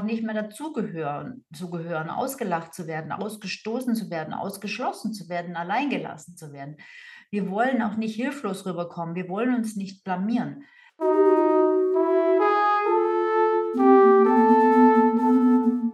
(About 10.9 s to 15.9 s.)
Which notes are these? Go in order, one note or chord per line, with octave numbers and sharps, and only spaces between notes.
D#4 F#4
G4
F#4
F4
F#4
E4
G#4
F4 A4
B3
C4 G4
A#3
B3 A4
A#3
B3
B3
B3
A#3
B3 A4
C4
B3
A#3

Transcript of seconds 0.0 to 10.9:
nicht mehr dazugehören, zu gehören, ausgelacht zu werden, ausgestoßen zu werden, ausgeschlossen zu werden, alleingelassen zu werden. Wir wollen auch nicht hilflos rüberkommen, wir wollen uns nicht blamieren.